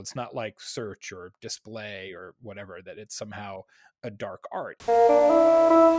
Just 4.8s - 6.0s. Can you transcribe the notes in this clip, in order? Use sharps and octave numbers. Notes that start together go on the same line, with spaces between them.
A#3
D4
E4
E4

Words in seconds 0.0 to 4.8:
It's not like search or display or whatever. That it's somehow a dark art.